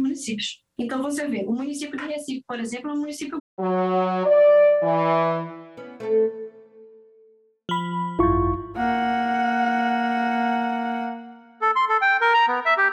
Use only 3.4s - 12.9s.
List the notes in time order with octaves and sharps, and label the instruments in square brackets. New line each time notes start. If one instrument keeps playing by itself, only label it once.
[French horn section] F#3
D5
E3
[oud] B3 C#4
A3 C4 A4
[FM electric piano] F3 B5
[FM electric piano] G#1 F#2 [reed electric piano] E4 F4 C#6
[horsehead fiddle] A#3 F#5
[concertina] A4
C6
A4
G5
A#4
A#5
B3
E5
G4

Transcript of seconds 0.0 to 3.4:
municípios. Então você vê, o município de Recife, por exemplo, é um município